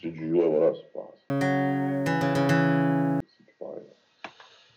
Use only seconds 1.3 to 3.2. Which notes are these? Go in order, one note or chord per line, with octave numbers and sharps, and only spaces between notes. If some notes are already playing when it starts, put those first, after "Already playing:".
Already playing: C#3
F#3
E3
C#3
C#3
E3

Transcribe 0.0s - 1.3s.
C'est du, ouais, voilà, c'est